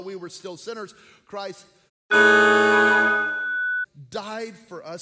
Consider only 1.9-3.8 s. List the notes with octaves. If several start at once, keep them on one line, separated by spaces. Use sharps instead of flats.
A2 D#4 G#4 F#6